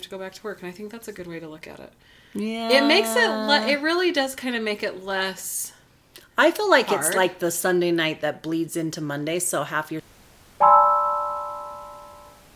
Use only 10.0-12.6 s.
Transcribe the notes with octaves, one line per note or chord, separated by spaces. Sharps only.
D5 G#5 A5 B5 C6 E6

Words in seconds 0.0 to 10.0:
to go back to work. And I think that's a good way to look at it. yeah. It makes it, le- it really does kind of make it less. I feel like it's like the Sunday night that bleeds into Monday, so half your